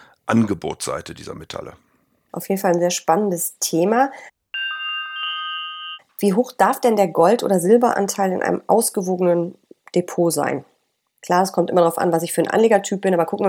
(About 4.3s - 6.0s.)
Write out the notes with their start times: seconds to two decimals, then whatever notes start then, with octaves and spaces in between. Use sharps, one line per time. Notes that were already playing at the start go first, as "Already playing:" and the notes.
4.54 G6 F7
4.71 D#6
4.89 G6
5.06 D#6
5.16 G7
5.23 D#6 F#7
5.40 D#6
5.57 G6
5.75 G6